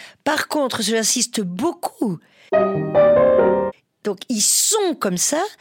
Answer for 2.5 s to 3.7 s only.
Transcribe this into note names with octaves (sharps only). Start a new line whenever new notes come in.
G3 D#5
D#3
D#2 D5
D#2 C5
G3 A#4